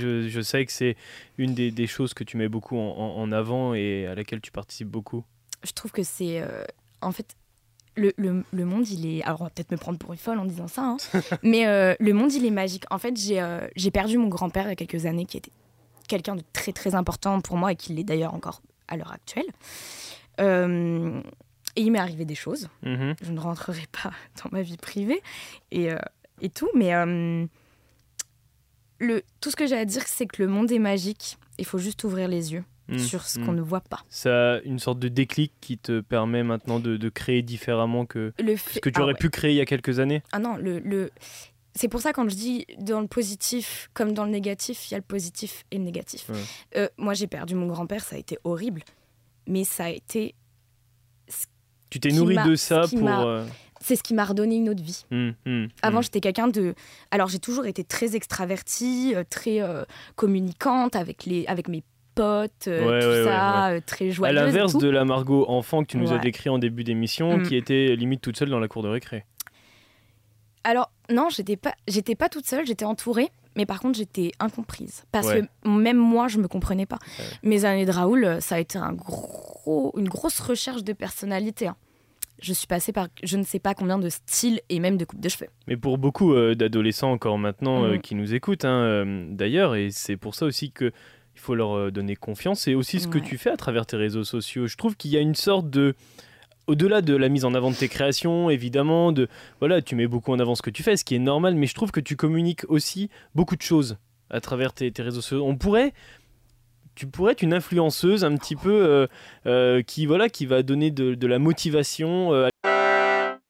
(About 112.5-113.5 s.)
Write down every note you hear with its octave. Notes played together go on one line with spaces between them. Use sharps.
G3 C4 D4 E5 F#5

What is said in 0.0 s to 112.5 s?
je, je sais que c'est une des, des choses que tu mets beaucoup en avant et à laquelle tu participes beaucoup. Je trouve que c'est... euh, en fait, le, le- le monde, il est... Alors, on va peut-être me prendre pour une folle en disant ça, hein, mais euh, le monde, il est magique. En fait, j'ai euh, j'ai perdu mon grand-père il y a quelques années, qui était quelqu'un de très, très important pour moi et qui l'est d'ailleurs encore à l'heure actuelle. Euh, et il m'est arrivé des choses. Mhm. je ne rentrerai pas dans ma vie privée et, et tout, mais le, tout ce que j'ai à dire, c'est que le monde est magique. Il faut juste ouvrir les yeux Mm, sur ce mm. qu'on ne voit pas. Ça a une sorte de déclic qui te permet maintenant de, de créer différemment que Le ce que tu ah aurais ouais. pu créer il y a quelques années. Ah non, le, le... c'est pour ça quand je dis dans le positif comme dans le négatif, il y a le positif et le négatif. Ouais. Euh, moi, j'ai perdu mon grand-père, ça a été horrible, mais ça a été, Tu t'es nourri de ça ce pour. euh, c'est ce qui m'a redonné une autre vie. hum, Avant, j'étais quelqu'un de. Alors, j'ai toujours été très extravertie, euh, très euh, communicante avec, les... avec mes potes, euh, Ouais, tout ouais, ça, euh, très À joyeuse. et l'inverse de la Margot enfant que tu nous as Ouais. décrit en début d'émission, Mm. qui était limite toute seule dans la cour de récré. Alors, non, j'étais pas, j'étais pas toute seule, j'étais entourée. Mais par contre, j'étais incomprise. Parce Ouais. que même moi, je me comprenais pas. Ouais. Mes années de Raoul, euh, ça a été un gros, une grosse recherche de personnalité. hein. Je suis passée par je ne sais pas combien de styles et même de coupes de cheveux. Mais pour beaucoup euh, d'adolescents encore maintenant euh, Mm. qui nous écoutent, hein, euh, d'ailleurs, et c'est pour ça aussi que il faut leur euh, donner confiance. C'est aussi ce que tu fais à travers tes réseaux sociaux. Je trouve qu'il y a une sorte de au-delà de la mise en avant de tes créations, évidemment, de voilà, tu mets beaucoup en avant ce que tu fais, ce qui est normal, mais je trouve que tu communiques aussi beaucoup de choses à travers tes, tes réseaux sociaux. On pourrait tu pourrais être une influenceuse un petit peu euh, euh, qui voilà qui va donner de, de la motivation euh, à